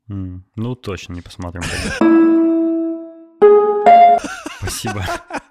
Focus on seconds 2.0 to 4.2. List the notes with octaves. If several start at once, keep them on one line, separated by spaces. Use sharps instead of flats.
E4
G#4
F5